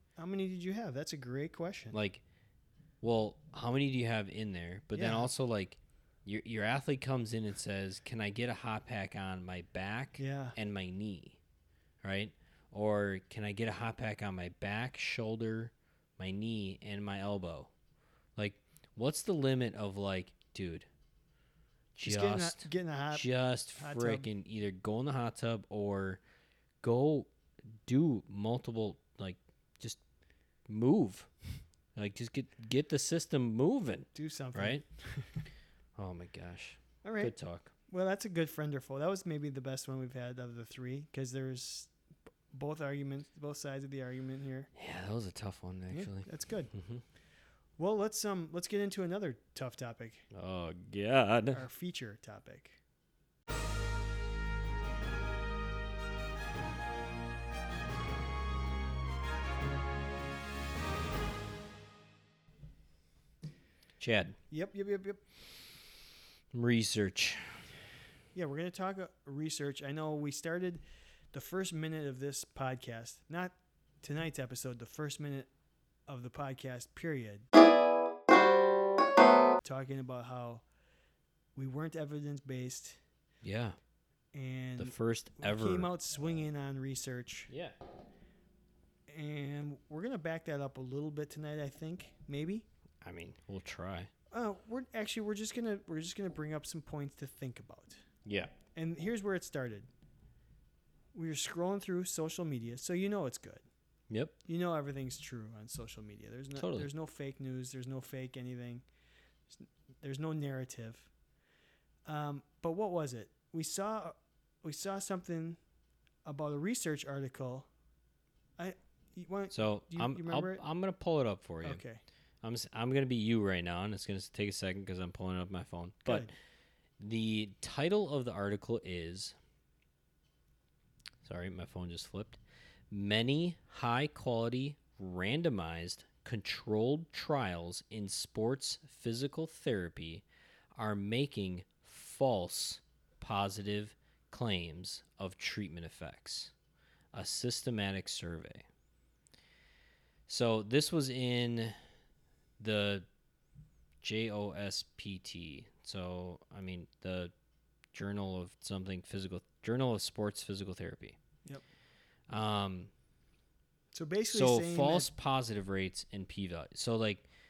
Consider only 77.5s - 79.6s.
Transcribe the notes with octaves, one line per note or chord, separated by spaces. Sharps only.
B3 E4 G#4 C#5 D5
G3 F#4 C5
C#5
F#3 A3 B3 C5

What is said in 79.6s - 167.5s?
talking about how we weren't evidence based Yeah, and the first ever. came out swinging on research. Yeah. And we're going to back that up a little bit tonight, I think, maybe. I mean, we'll try. Uh, we're actually we're just gonna we're just gonna bring up some points to think about. Yeah. And here's where it started. We were scrolling through social media, so you know it's good. Yep. You know everything's true on social media. There's no Totally. there's no fake news. There's no fake anything. There's, no narrative. Um, but what was it? We saw we saw something about a research article. I you want So Do you- I'm you remember I'll, it? I'm gonna pull it up for you. okay. I'm I'm gonna be you right now, and it's gonna take a second because I'm pulling up my phone. But Good. The title of the article is. Sorry, my phone just flipped. Many high quality randomized controlled trials in sports physical therapy are making false positive claims of treatment effects. A systematic survey. So this was in the JOSPT. So I mean the Journal of something physical Journal of Sports Physical Therapy. Yep. Um So basically, so false that- positive rates and p value. So like